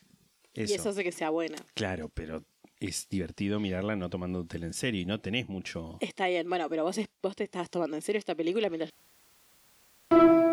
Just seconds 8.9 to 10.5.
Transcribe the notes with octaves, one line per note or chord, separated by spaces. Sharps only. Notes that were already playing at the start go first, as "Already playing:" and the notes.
E4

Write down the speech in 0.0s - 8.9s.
Eso, Y eso hace que sea buena. Claro, pero es divertido mirarla no tomándotela en serio y no tenés mucho... Está bien, bueno, pero vos, es- vos te estabas tomando en serio esta película mientras